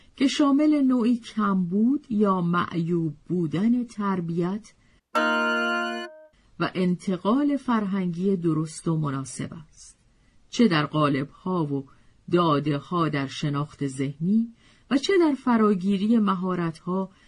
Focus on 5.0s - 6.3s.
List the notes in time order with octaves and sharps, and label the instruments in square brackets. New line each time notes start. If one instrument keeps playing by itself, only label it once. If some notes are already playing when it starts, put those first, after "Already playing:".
[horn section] A#3 [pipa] D#4 [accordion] F4 F#6 [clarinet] F6